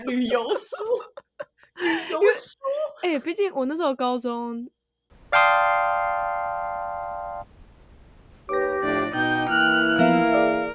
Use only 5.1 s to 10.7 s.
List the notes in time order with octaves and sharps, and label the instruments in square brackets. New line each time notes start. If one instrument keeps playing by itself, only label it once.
[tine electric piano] D5 F5 G5 A5 C6 D#6
[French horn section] D#2 B4 C#5 [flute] G4 [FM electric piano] D6 A#6
[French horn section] A2 F3 [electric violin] D4 D5
[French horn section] B2 [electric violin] D#4 G6 [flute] G5
[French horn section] E3 A#3 E4 [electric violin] F6 F#6
[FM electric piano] F3 B3 E5 [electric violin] A#4 [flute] F5
[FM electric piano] G#4 D5 E5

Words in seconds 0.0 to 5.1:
旅游书，旅游书，哎、欸，毕竟我那时候高中